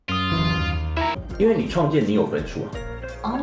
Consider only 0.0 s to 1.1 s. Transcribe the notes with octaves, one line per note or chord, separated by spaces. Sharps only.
F#2 F4 D#6
D1 E3
D#2
D#3 E4 E5 A#5